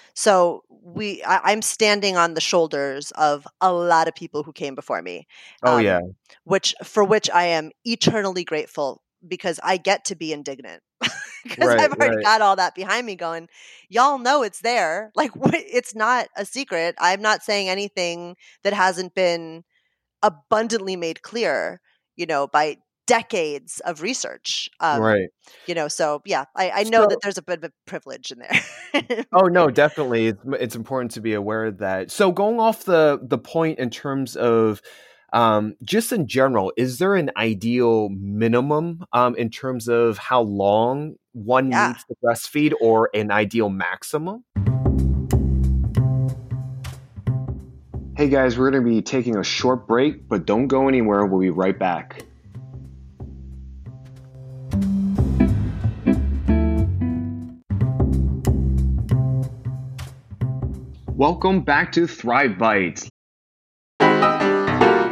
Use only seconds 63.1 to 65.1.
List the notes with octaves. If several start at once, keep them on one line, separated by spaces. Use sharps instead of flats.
D#3 G#3 C4 F#4 B5
D#5 G5 E6
G3 D4
B1
G3 A#3 F4 F#4 A4